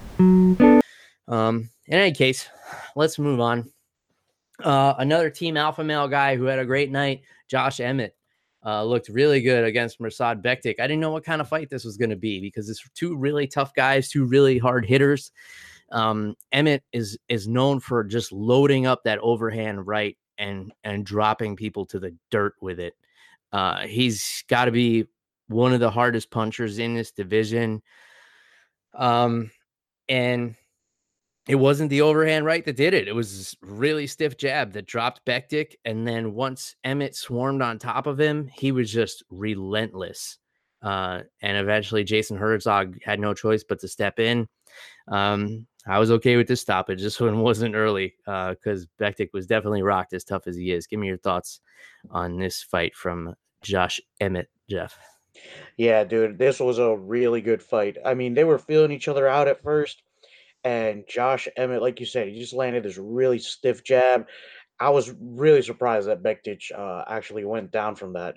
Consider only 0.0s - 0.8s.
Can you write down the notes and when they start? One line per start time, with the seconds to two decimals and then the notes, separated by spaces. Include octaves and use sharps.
0.19 F#3
0.60 B3 D4 A4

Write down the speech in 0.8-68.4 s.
Um, in any case, let's move on. Uh, another team alpha male guy who had a great night, Josh Emmett uh, looked really good against Mirsad Bektic. I didn't know what kind of fight this was going to be because it's two really tough guys, two really hard hitters. Um, Emmett is is known for just loading up that overhand right and and dropping people to the dirt with it. Uh, he's got to be one of the hardest punchers in this division. Um, and it wasn't the overhand right that did it. It was really stiff jab that dropped Bektic. And then once Emmett swarmed on top of him, he was just relentless. Uh, and eventually Jason Herzog had no choice but to step in. Um, I was okay with this stoppage. This one wasn't early because uh, Bektic was definitely rocked as tough as he is. Give me your thoughts on this fight from Josh Emmett, Jeff. Yeah, dude, this was a really good fight. I mean, they were feeling each other out at first and Josh Emmett, like you said, he just landed this really stiff jab. I was really surprised that Bektic uh, actually went down from that.